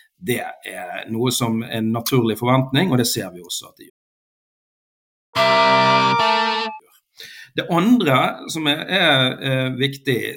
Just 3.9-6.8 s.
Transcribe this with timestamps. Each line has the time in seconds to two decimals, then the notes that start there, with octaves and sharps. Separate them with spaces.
5.36 C3 G3 A#4 E5 D6
6.20 A3 A5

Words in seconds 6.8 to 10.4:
gjør. Det andre som er, er, er viktig,